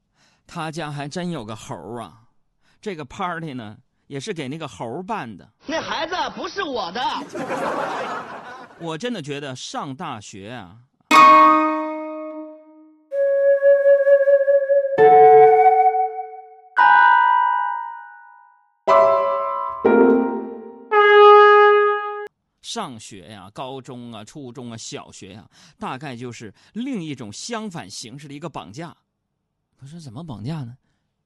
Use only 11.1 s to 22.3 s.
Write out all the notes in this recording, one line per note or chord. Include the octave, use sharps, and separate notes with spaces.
D#4 C#6 D#6
C#5
A4 F#5
G#5 A#5 B5 F#6 G6
C#5 E5 B5 C6 D6 E6
A3 A#3 C4 F4 G4 A#4
G#4